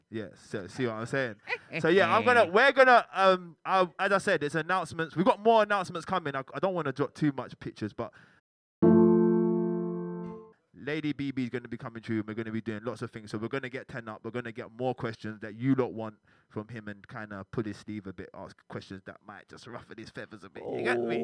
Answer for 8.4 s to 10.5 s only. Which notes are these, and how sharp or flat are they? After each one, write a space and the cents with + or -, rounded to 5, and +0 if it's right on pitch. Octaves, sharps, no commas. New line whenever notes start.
F3 +5 A3 +10